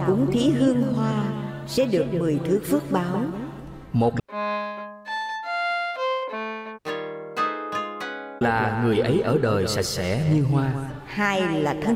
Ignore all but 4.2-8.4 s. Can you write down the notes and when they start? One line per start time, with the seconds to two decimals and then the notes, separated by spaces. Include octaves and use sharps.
4.30 G#3
5.07 A5
5.45 F5
5.98 C5
6.30 A3
6.85 D#3 G3 F4 C#5
7.37 A3 D#4 G#4 B4 C5
7.72 G#3 F4
8.00 C#4 B4 F#5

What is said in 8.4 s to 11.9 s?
là người ấy ở đời sạch sẽ như hoa. Hai là thân